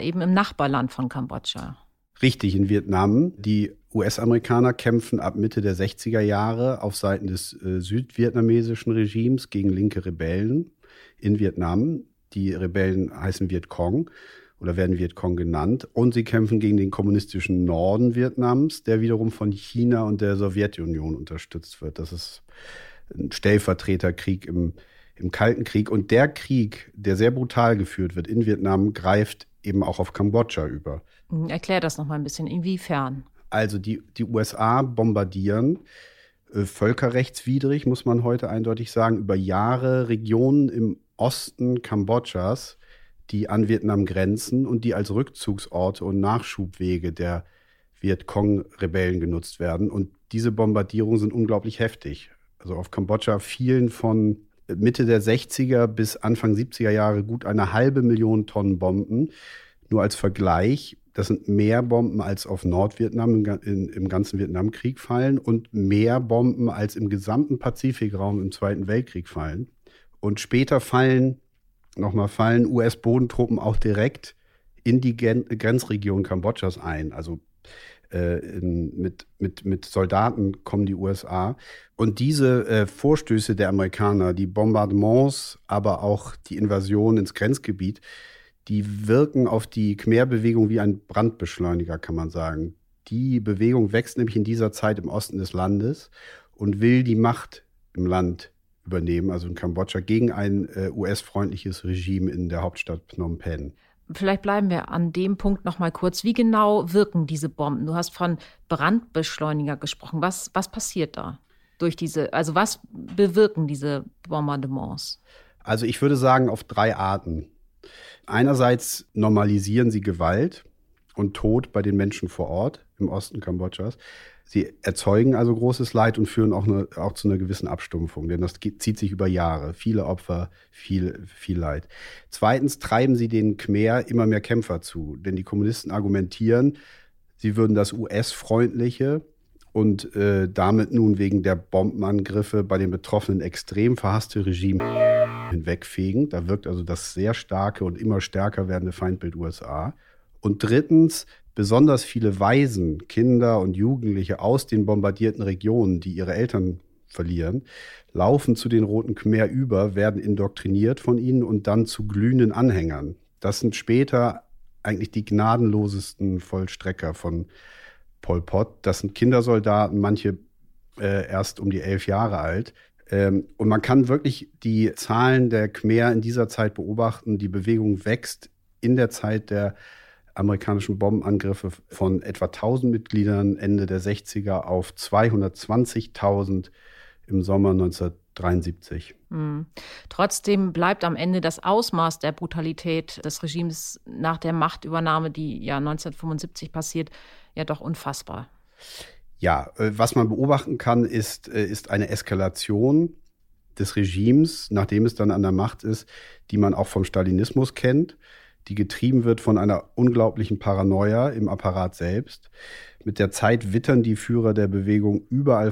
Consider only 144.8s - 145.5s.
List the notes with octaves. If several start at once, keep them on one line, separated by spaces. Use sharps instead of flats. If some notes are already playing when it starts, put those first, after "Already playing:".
Already playing: A#1 A#2
D#5